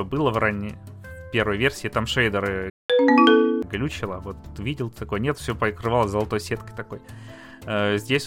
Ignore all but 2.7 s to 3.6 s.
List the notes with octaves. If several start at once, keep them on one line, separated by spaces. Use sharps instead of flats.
B4
C#4
B3
E4
A4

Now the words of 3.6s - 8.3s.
глючило. Вот видел такой, нет, все покрывалось золотой сеткой такой. Э, здесь